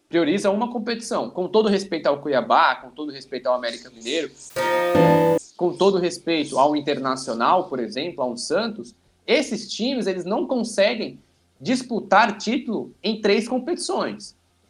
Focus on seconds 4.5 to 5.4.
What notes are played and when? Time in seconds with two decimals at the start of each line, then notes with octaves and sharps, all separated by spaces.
4.56 F3 D#4
4.95 E3 D4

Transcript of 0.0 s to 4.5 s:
Prioriza uma competição, com todo respeito ao Cuiabá, com todo respeito ao América Mineiro,